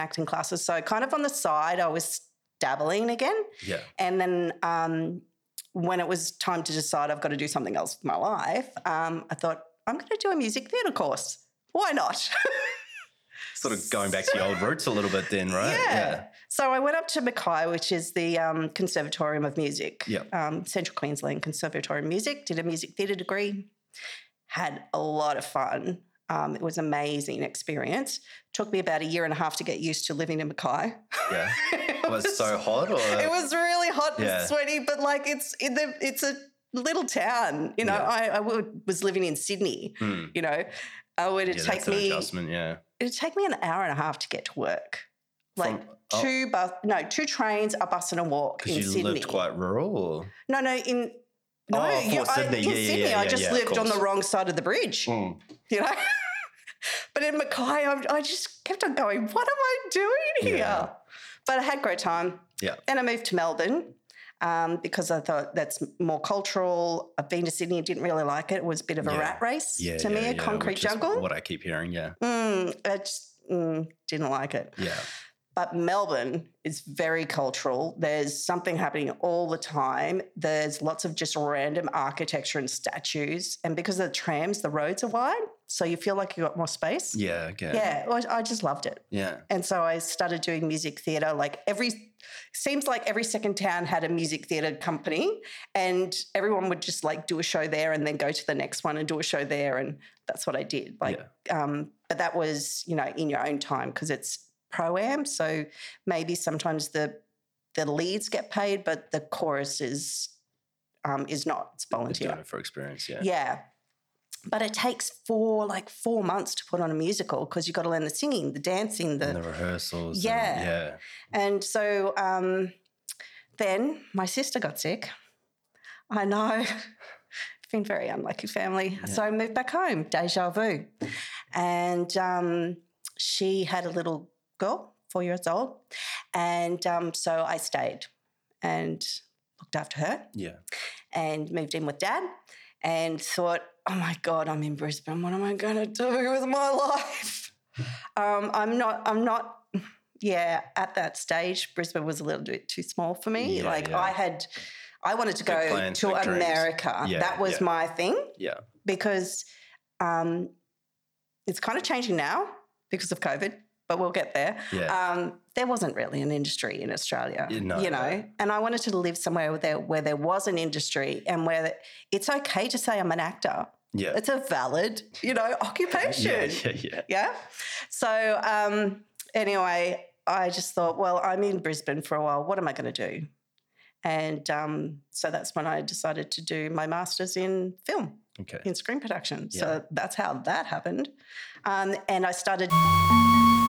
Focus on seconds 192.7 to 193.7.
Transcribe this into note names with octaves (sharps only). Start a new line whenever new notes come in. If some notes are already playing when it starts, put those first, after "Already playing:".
Already playing: E3 C#6
F#2
A#3
A#3